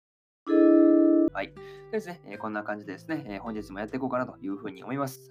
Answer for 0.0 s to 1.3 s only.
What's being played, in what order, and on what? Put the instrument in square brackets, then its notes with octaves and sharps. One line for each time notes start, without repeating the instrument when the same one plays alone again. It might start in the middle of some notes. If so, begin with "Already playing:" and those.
[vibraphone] D4 E4 G#4 A4 D#5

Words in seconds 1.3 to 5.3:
はい。でですね、え、こんな感じでですね、え、本日もやっていこうかなというふうに思います。